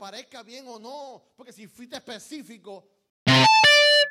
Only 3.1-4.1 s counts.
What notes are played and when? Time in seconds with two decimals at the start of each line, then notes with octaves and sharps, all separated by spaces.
3.27 C3
3.44 A5
3.64 D5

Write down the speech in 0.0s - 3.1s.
parezca bien o no, porque si fuiste específico,